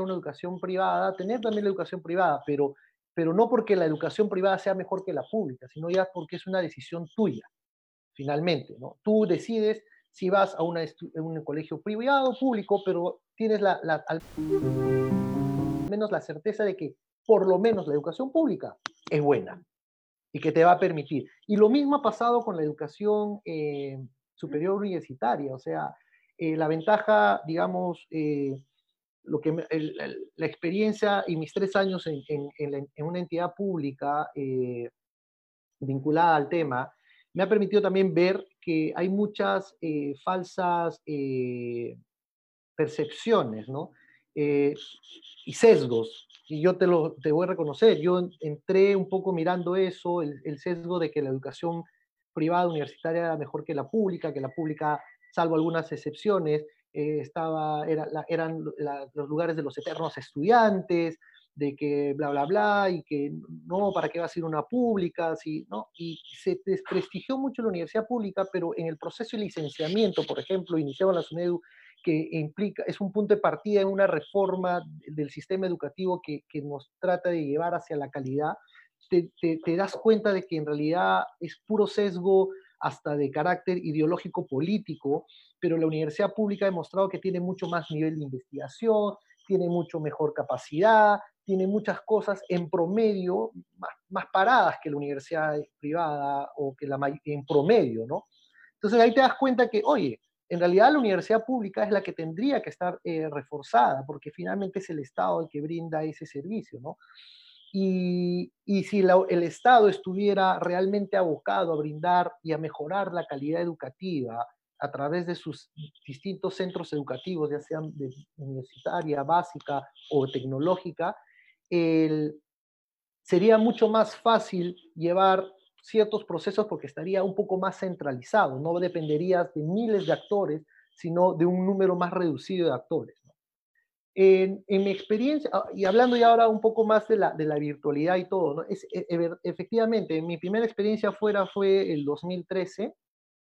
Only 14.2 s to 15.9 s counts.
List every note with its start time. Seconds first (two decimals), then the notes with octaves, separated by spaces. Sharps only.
14.37 D#3
14.49 G4
14.62 C3 G4
14.74 G4
14.86 C3
15.10 G3
15.34 C#3
15.58 D#2